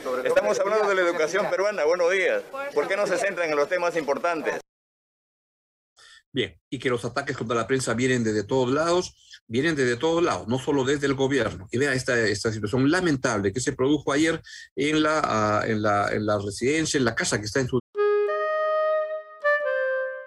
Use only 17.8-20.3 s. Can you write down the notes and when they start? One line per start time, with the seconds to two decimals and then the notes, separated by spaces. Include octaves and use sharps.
17.97 G#4
18.28 D#5
19.44 D5
19.64 C5